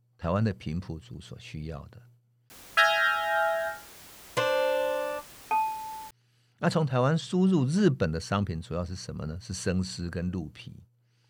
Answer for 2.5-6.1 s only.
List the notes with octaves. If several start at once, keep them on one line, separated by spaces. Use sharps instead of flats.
E5 G#5 F6 G6 G#6 A#6
D4 C5
A5